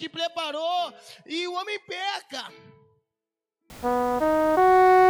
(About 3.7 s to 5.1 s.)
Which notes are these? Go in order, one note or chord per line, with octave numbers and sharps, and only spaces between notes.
B3
D#4
F#4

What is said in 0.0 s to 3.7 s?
que preparou, e o homem peca.